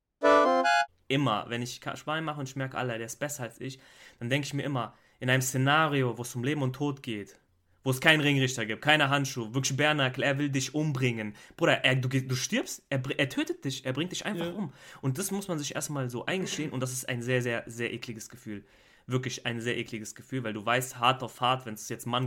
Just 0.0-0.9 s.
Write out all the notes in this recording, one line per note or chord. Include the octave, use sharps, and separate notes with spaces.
D4 A4 B4 D5 E5
C4 F4 C6
F5 G#5 F#6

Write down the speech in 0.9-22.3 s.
Immer, wenn ich Sparring mache und ich merke, Alter, der ist besser als ich, dann denke ich mir immer, in einem Szenario, wo es um Leben und Tod geht, wo es keinen Ringrichter gibt, keine Handschuhe, wirklich Bernackel, er will dich umbringen. Bruder, er, du, du stirbst, er, er tötet dich, er bringt dich einfach Ja. um. Und das muss man sich erstmal so eingestehen und das ist ein sehr, sehr, sehr ekliges Gefühl. Wirklich ein sehr ekliges Gefühl, weil du weißt, hart auf hart, wenn es jetzt Mann